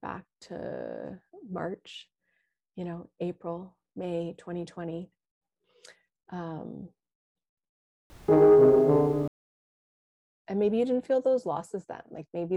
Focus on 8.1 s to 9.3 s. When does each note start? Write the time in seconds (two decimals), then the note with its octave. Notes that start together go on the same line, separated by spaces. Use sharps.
8.28 D#3 G#4
8.58 C3
8.87 D3